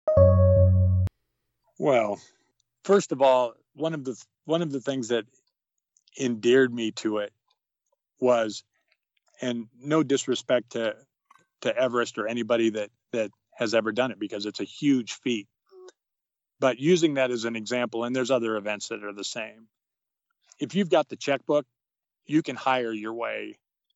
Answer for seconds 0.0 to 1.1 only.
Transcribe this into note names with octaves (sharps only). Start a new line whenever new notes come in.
D#5
F#2 C#5
F#2